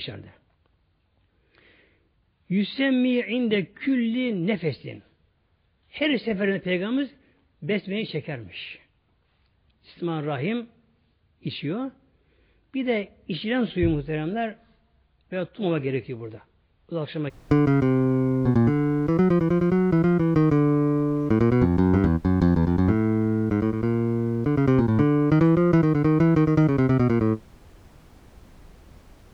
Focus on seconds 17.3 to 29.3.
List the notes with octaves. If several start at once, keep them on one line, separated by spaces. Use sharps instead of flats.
D3
C#3
C3
B2
A#2
D3
E3
F#3
F3
E3
F3
F3
F#3
E3
F3
E3
D#3
D3
A2
A#2
B2
F2
F#2
G2
E2
F#2
F2
E2
F2
F#2
A2
G#2
A2
A2
A#2
D3
C#3
C3
A#2
A2
D3
D#3
E3
F3
E3
D#3
D3
D#3
E3
D#3
D#3
D#3
C#3
C3
C3
B2
A#2
A2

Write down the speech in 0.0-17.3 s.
içerdi. Yüsemmi inde külli nefesin. Her seferinde Peygamberimiz besmeyi çekermiş. Bismillahirrahmanirrahim içiyor. Bir de içilen suyu muhteremler veya tutmama gerekiyor burada. Uzaklaşma